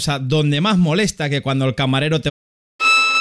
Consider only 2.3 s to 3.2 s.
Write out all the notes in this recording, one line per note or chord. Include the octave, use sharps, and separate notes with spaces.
E6